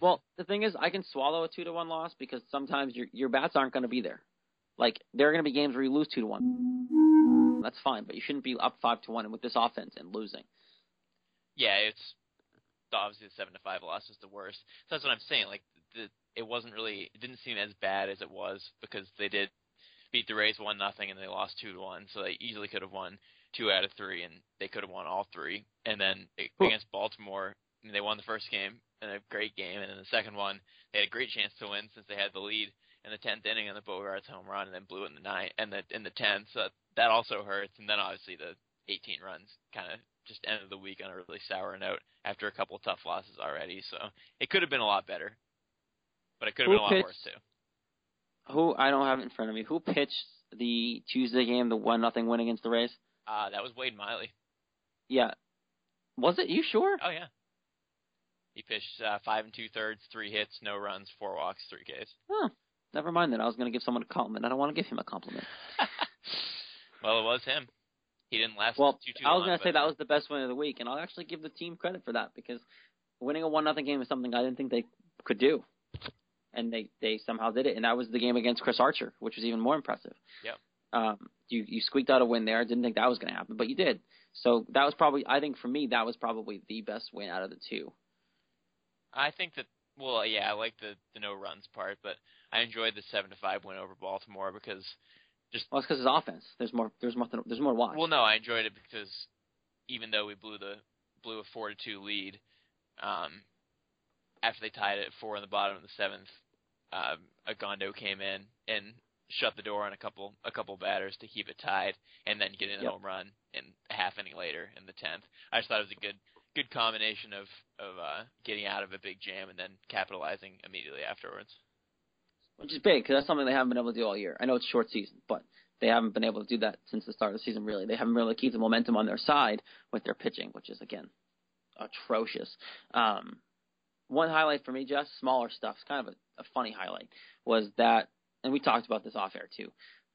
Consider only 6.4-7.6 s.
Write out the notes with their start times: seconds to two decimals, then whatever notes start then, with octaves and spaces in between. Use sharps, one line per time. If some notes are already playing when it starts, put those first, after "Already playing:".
Already playing: B3
6.91 D#4
7.24 B3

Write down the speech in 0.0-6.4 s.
Well, the thing is, I can swallow a two to one loss because sometimes your your bats aren't going to be there. Like there are going to be games where you lose two to one.